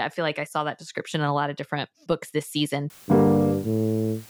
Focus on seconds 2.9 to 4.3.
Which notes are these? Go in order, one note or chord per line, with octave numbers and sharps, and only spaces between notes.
G2 D3 G3 A#3
A2